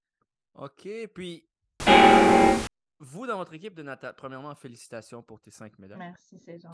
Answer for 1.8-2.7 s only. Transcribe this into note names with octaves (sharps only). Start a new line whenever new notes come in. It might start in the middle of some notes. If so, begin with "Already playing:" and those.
A2 F#3 G3 A#3 C4 G#4